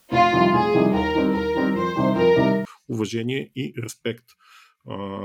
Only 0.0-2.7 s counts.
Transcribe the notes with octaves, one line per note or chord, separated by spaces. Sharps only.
F1 F4
F2 C3 D#3 G3
F1 G#4
F2 C3 D#3 G3
D#2 A#4
D#3 G3 C4
D#2 A#4
D#3 G3 C4
F2 C5
C3 D#3 G3
F2 A#4
C3 D#3 G3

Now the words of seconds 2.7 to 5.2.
уважение и респект. А...